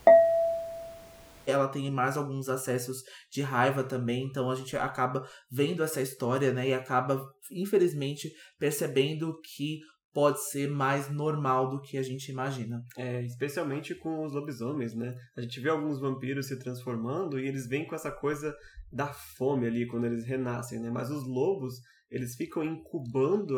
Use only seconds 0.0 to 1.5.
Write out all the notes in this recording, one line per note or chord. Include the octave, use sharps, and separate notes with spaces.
E5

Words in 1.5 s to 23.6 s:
ela tem mais alguns acessos de raiva também, então a gente acaba vendo essa história, né, e acaba infelizmente percebendo que pode ser mais normal do que a gente imagina. É, especialmente com os lobisomens, né? A gente vê alguns vampiros se transformando e eles vêm com essa coisa da fome ali quando eles renascem, né? Mas os lobos, eles ficam incubando